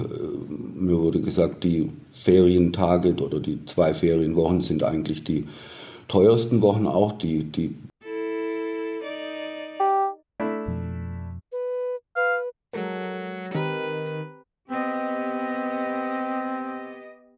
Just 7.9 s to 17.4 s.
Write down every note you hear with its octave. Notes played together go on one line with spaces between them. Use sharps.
E4 A4
D#4 D5
G4
A3 D4 E4
F2 B2 F3
B4
B4 F5
F#3 G#3 A4 A#4
D#3 C4 G4 A#4 B4
B3 C4 G4 D#5